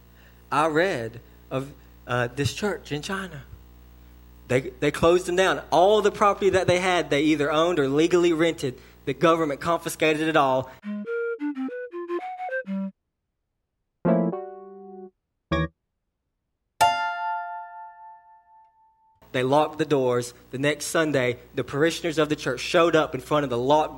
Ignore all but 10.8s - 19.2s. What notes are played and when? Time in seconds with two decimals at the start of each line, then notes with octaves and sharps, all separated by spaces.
10.84 G#3
11.06 A#4
11.40 D4
11.55 C4
11.70 B4
11.92 F4
12.08 F4
12.20 F#5
12.37 F#5
12.50 C5
12.66 G3
14.05 F3 A3 A#3 C#4 E4
14.32 G3 F#4
15.51 D#2 E3 C#5 D6 G#6 A#6
16.81 F5 A5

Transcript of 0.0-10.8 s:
I read of uh, this church in China. They, they closed them down. All the property that they had, they either owned or legally rented. The government confiscated it all.